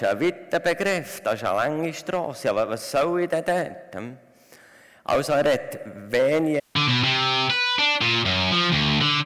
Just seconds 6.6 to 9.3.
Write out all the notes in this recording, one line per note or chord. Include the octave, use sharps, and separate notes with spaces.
D3
B2
C3
B4
D4
A#2
F#2
F3
D2
D3